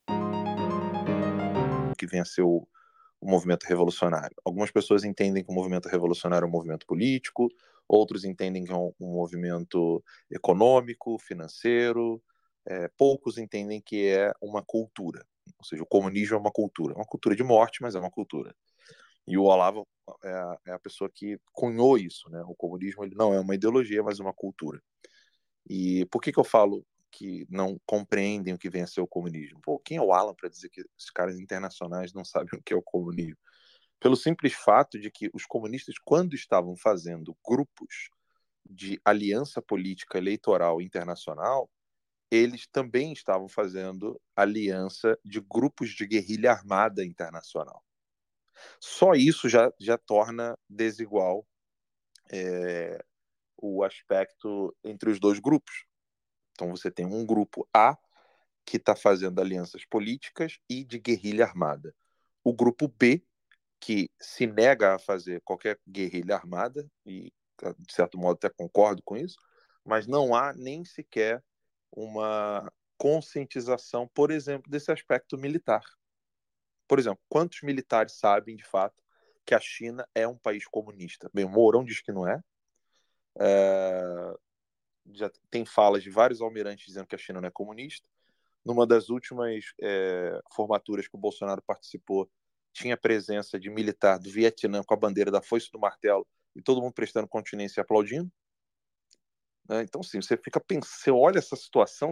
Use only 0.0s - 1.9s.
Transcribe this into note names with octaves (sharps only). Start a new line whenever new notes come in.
G#2 F3 G#3 A#5
C6
A#5
G#5
G2 F3 G#3 A#5
C6
A#5
G#5
G2 D#3 G#3 D5
D#5
F5
D2 C3 G3 A#5
C6